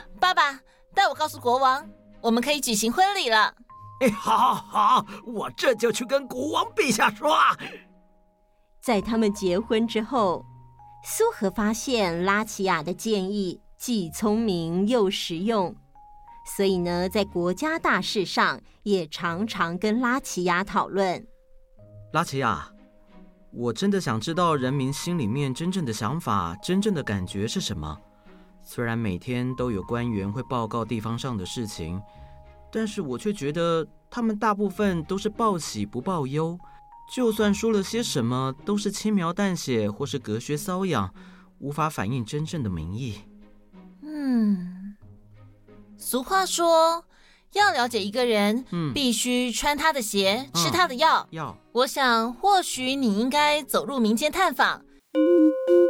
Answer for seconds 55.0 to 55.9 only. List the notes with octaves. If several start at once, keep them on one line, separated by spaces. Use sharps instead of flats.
D#4 C5
F4
D#4
F4 C5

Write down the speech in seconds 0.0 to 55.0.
爸爸，带我告诉国王，我们可以举行婚礼了。哎，好，好，好，我这就去跟国王陛下说。在他们结婚之后，苏荷发现拉齐亚的建议。既聪明又实用，所以呢，在国家大事上也常常跟拉齐亚讨论。拉齐亚，我真的想知道人民心里面真正的想法、真正的感觉是什么。虽然每天都有官员会报告地方上的事情，但是我却觉得他们大部分都是报喜不报忧，就算说了些什么，都是轻描淡写或是隔靴搔痒，无法反映真正的民意。嗯，俗话说，要了解一个人，嗯，必须穿他的鞋，吃他的药。药，我想，或许你应该走入民间探访，